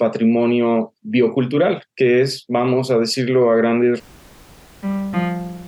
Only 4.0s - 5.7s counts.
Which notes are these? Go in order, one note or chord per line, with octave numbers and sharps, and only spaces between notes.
G3
F3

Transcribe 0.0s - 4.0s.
patrimonio biocultural, que es, vamos a decirlo a grandes